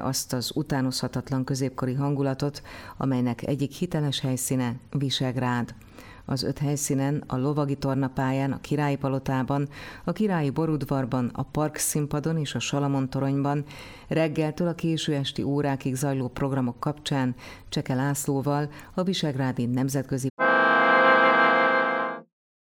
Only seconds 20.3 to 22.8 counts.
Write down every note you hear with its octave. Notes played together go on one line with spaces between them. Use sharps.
E3 F3 G#3 A#3 C4 C5